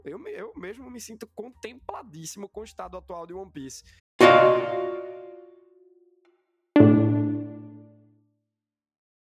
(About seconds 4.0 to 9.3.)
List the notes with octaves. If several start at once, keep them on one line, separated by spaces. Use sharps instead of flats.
F4 F#4 D5 D#5 F5
A2 D4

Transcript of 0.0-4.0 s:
Eu, eu mesmo me sinto contempladíssimo com o estado atual de One Piece.